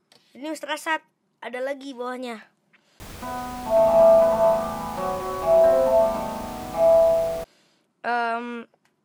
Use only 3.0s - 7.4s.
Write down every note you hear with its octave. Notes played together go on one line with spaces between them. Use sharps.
B3
A3
D#3
E3
G3
B3
A3
G3
F#3
F#3
E3
F#3
C4
B3
A3
G3
D#3
E3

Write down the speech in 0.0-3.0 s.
ini Mr. Asad ada lagi bawahnya